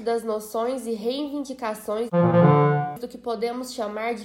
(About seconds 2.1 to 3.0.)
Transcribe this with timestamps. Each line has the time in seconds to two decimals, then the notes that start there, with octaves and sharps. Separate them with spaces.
2.13 F3
2.23 A#2
2.32 F3
2.42 D3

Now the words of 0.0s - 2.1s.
das noções e reivindicações